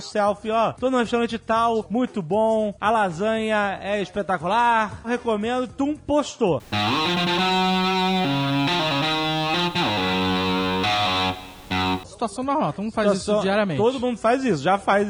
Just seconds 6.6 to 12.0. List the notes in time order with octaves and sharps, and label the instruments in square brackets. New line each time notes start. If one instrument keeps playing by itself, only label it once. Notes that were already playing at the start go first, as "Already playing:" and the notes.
[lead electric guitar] G#2
D#3
F3
F3
F3
F#3
C#3
F3
D#3
C#3
D#3
F3
F3
G#2
F#2
G#2
F#2
F#2